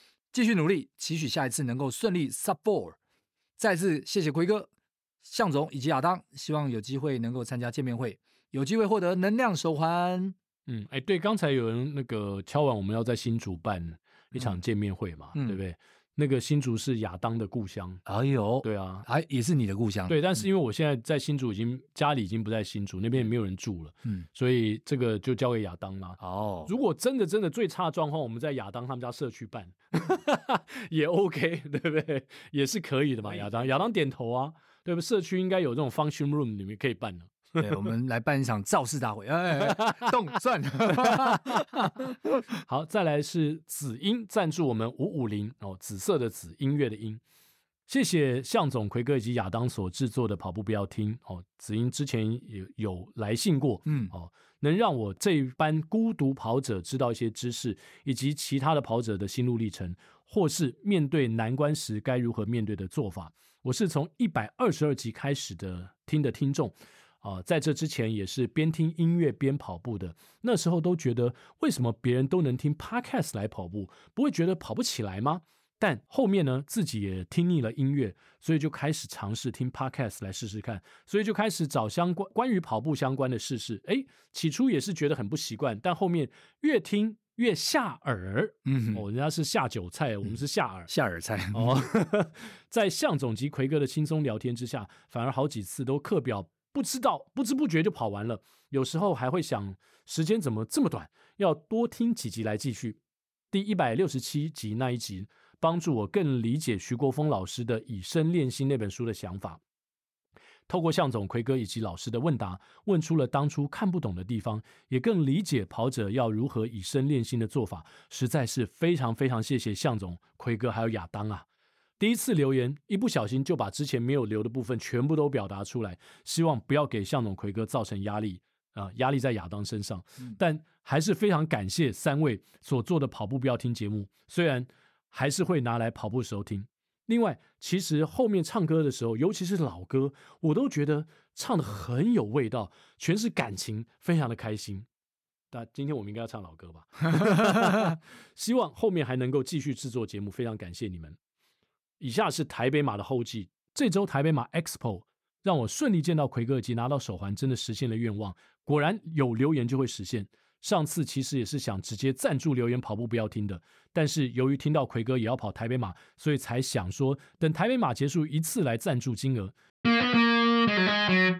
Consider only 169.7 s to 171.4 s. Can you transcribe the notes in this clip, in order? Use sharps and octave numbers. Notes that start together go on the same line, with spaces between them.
A#3
B3
A#3
G#3
F#3
G#3
F#3